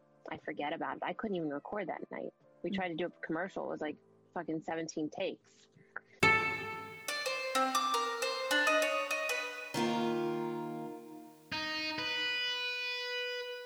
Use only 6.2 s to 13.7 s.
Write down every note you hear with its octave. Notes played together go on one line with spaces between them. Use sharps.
A4
D5
C5
C4
D6
A#4
C5
D4
D#5
C#5
D#5
B4
D#3 A#3 F4 A#4
D#4
B4